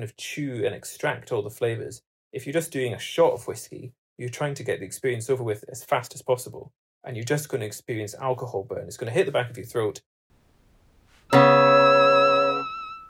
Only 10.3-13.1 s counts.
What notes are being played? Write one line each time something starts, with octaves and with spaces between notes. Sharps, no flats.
C#3 B3 C#5 E6